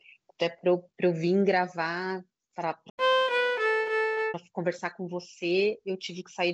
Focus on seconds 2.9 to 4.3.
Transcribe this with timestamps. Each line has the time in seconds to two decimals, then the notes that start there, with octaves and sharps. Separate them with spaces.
3.00 C5
3.31 B4
3.60 A4
3.90 A4